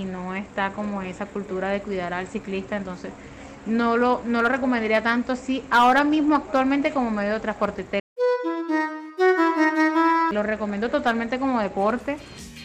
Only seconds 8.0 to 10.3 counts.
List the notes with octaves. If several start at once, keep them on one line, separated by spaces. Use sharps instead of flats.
B4
E4
D#4
F#4
E4
D#4
D#4
E4